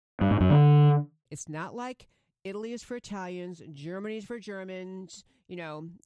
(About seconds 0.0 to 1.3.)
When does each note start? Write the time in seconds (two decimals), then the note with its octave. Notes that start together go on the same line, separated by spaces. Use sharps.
0.21 G2
0.31 G#2
0.40 F#2
0.50 D3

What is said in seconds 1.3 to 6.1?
It's not like Italy is for Italians, Germany is for Germans, you know,